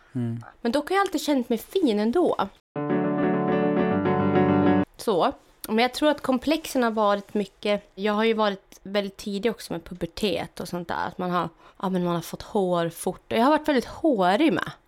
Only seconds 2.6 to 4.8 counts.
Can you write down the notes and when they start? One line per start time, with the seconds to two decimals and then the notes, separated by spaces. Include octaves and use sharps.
2.76 D3
2.90 F#3 A3 D4
3.04 D3
3.18 F#3 A3 D4
3.33 D3
3.48 F#3 A3 D4
3.62 D3
3.77 F#3 A3 D4
3.91 G2
4.05 D3 F#3
4.19 G2
4.34 D3 F#3
4.48 G2
4.63 D3 F#3